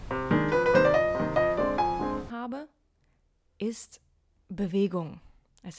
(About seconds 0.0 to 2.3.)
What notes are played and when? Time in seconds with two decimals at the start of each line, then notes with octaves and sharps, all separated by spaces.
0.11 C3
0.31 D#3 G#3 D4
0.52 F2 B4
0.66 B4
0.73 C3 D#3 C5
0.85 D5
0.94 F2 D#5
1.15 C3 D#3
1.36 F2 D#5
1.57 D3 G#3 C4 D5
1.78 F2 G#5
1.99 D3 G#3 C4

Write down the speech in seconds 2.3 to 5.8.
habe, ist Bewegung. Es